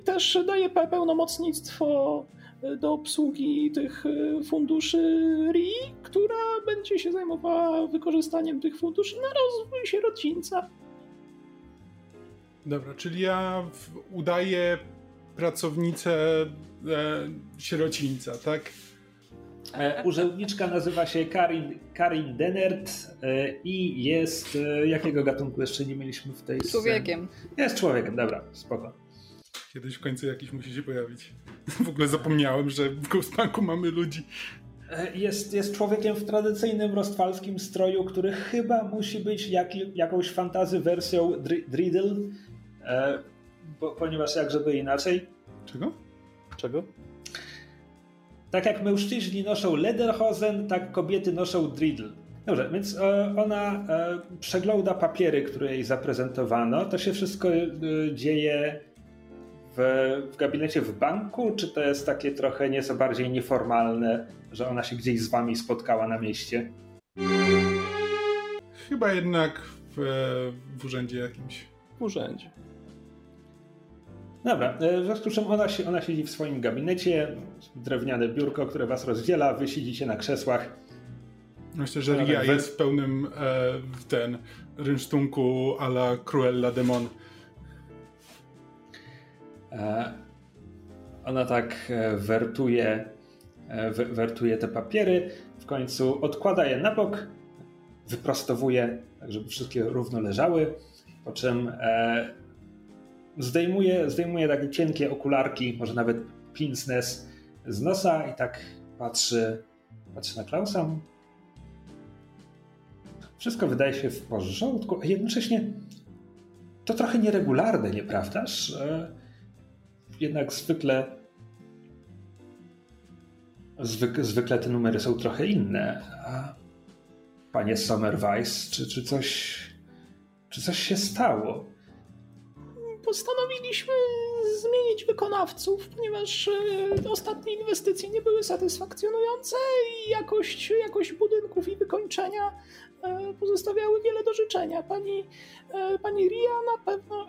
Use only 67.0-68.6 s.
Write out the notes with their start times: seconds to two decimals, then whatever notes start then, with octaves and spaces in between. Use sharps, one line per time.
67.15 F#2 G4 D6 C7
67.79 G#4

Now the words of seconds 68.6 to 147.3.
Chyba jednak w, w urzędzie jakimś. W urzędzie. Dobra, e, w związku z czym ona, się, ona siedzi w swoim gabinecie, drewniane biurko, które was rozdziela, wy siedzicie na krzesłach. Myślę, że Ria tak jest w pełnym e, ten rynsztunku a la Cruella Demon. E, ona tak e, wertuje, e, wertuje te papiery, w końcu odkłada je na bok, wyprostowuje, tak żeby wszystkie równo leżały, po czym e, zdejmuje, zdejmuje takie cienkie okularki, może nawet pinces z nosa i tak patrzy, patrzy na Klausa. Wszystko wydaje się w porządku, a jednocześnie to trochę nieregularne, nieprawdaż? Jednak zwykle Zwyk, zwykle te numery są trochę inne. A panie Sommerweiss, czy, czy coś. Czy coś się stało? Postanowiliśmy zmienić wykonawców, ponieważ e, ostatnie inwestycje nie były satysfakcjonujące i jakość, jakość budynków i wykończenia e, pozostawiały wiele do życzenia. Pani, e, pani Ria na pewno